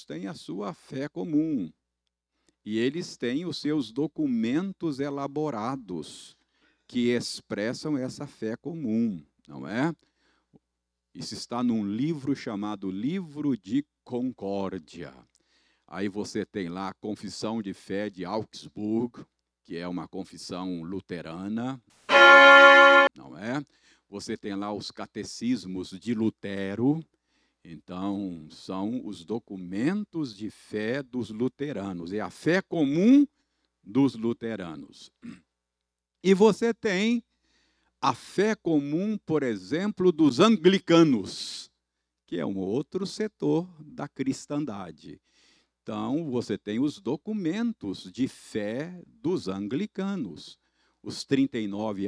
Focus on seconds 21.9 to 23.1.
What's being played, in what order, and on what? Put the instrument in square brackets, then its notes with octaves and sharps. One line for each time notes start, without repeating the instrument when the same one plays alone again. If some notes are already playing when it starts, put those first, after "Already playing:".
[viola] C#4 F4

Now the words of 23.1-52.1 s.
não é? Você tem lá os catecismos de Lutero. Então, são os documentos de fé dos luteranos, é a fé comum dos luteranos. E você tem a fé comum, por exemplo, dos anglicanos, que é um outro setor da cristandade. Então, você tem os documentos de fé dos anglicanos, os 39